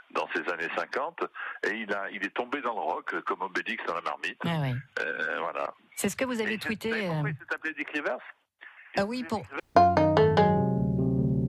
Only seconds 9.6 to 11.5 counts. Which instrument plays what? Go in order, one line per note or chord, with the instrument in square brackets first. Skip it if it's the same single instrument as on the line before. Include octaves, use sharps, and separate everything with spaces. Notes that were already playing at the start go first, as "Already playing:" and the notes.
[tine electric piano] F#2 [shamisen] F4
[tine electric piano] D#3 [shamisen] D#4
[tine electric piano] G#1 [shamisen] A3
[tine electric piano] F#3 [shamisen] G#3
[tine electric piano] C3
D2
C3
D2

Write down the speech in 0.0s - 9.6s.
dans ces années 50, et il a, il est tombé dans le rock euh, comme Obélix dans la marmite. Ah ouais. Euh, voilà. C'est ce que vous avez Et tweeté. Vous s'est appelé Dick Rivers Ah oui, pour.